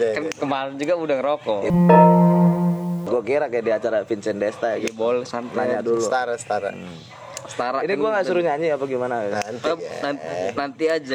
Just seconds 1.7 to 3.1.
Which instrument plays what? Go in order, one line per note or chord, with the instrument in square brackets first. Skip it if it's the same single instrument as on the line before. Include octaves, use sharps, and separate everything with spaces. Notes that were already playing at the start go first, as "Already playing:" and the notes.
Already playing: [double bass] F3
[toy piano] A#4 D#5 A#5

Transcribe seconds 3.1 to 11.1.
gue kira kayak di acara Vincent Desta Ya gitu boleh santai. nanya dulu setara setara Setara. ini gue nggak suruh nyanyi apa gimana nanti Eh, nanti, nanti aja